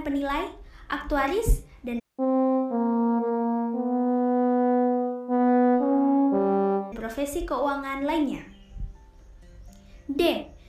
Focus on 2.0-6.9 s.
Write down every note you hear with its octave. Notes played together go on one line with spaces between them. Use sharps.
C4
A#3
A#3
B3
B3
C#4
G3